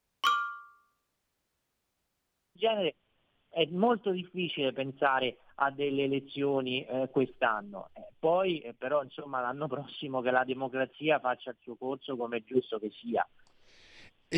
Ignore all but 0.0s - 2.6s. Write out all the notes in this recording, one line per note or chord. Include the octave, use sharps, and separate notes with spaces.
C#6 D6 F6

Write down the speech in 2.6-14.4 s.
genere è molto difficile pensare a delle elezioni eh, quest'anno. Eh, poi eh, però insomma, l'anno prossimo che la democrazia faccia il suo corso come è giusto che sia. E